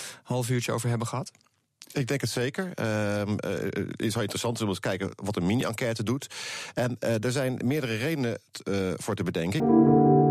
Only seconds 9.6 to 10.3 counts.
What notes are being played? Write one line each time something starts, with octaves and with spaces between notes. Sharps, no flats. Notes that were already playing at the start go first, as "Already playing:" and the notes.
Already playing: D3 A#3 G4
E4
D3
G4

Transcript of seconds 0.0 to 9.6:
half uurtje over hebben gehad? Ik denk het zeker. Uh, het is wel interessant om eens kijken wat een mini-enquête doet. En uh, er zijn meerdere redenen uh, voor te bedenken.